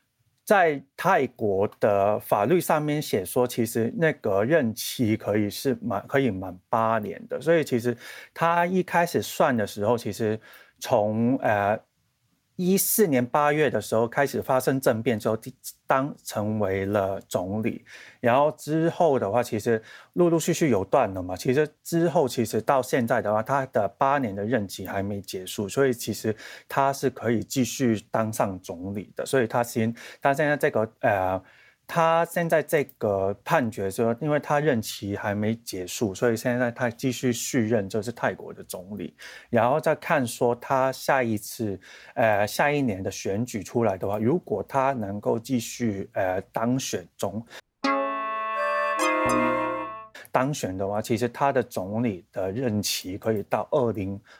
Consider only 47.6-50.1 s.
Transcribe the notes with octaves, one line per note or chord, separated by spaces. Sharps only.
A3 C#4 G#4
D5 G6
D#4 F4 C5 G#5 C6 D#6
B1 D#6